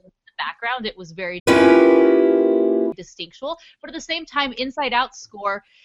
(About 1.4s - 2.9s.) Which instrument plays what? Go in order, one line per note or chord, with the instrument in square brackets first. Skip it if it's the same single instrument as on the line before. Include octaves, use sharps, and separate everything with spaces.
[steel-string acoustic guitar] A#3 C#4 E4 F4 G4 B4